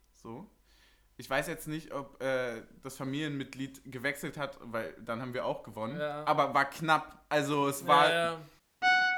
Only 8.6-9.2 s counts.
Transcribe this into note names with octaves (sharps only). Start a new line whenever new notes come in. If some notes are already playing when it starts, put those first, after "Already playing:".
F#5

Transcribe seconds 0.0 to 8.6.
So. Ich weiß jetzt nicht, ob äh, das Familienmitglied gewechselt hat, weil dann haben wir auch gewonnen. Ja. Aber war knapp. Also es war, Ja, ja.